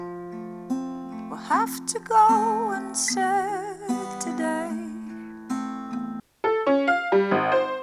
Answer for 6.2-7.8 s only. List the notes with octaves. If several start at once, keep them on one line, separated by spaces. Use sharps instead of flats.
A4
C#4
F5
G3
G#1
C5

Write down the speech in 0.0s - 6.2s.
will have to go unsaid today.